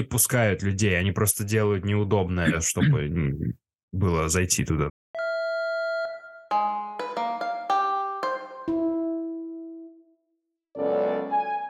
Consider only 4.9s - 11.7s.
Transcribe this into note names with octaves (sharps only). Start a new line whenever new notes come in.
E5 F6
G#3
B4
A#3
F5
G4
C5
E4
C#2 F#2 B3 C#4 A4 D5
G#5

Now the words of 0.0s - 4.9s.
пускают людей, они просто делают неудобное, чтобы было зайти туда,